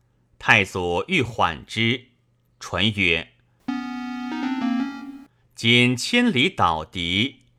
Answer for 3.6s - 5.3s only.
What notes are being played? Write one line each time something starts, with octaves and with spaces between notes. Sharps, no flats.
B3 C#4
D#4
C4 D4
A#3 C4
C#4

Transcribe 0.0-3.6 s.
太祖欲缓之，淳曰